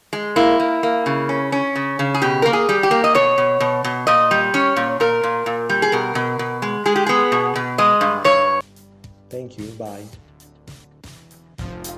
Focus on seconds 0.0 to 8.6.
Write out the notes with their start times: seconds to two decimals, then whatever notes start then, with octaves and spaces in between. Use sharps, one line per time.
0.13 G#3
0.36 A#3 E4
0.60 A#3
0.83 A#3
1.06 C#3
1.29 C#4
1.52 C#4
1.75 C#3
1.99 C#3
2.14 G#4
2.22 B2 G4
2.42 A#3 A#4
2.53 G#4
2.69 G3
2.83 G4
2.91 A#3
3.04 D#5
3.15 B2 C#5
3.38 B2
3.60 B2
3.84 B2
4.07 A#2 D#5
4.31 G3
4.54 C#4 C#5
4.76 A#2
5.00 A#2 A#4
5.24 A#2
5.46 A#2
5.70 G3
5.82 G#4
5.92 B2 A#4
6.15 B2
6.39 B2
6.62 G#3
6.86 G#3 G#4
6.96 G4
7.06 B3 G#4
7.32 B2
7.56 B2
7.78 G#3 D#5
8.01 G2
8.24 G2 C#5